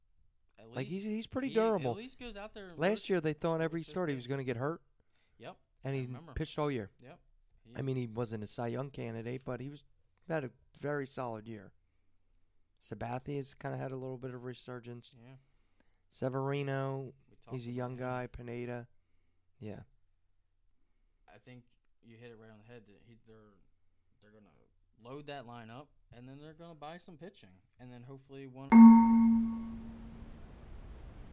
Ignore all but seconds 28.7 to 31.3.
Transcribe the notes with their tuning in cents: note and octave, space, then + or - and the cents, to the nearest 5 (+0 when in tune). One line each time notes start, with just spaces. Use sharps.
A#3 -40 C#6 +0